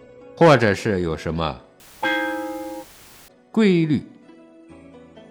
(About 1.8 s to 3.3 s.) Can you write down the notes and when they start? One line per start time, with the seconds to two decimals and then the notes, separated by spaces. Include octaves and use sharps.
2.03 D#4 E4 C5 G#5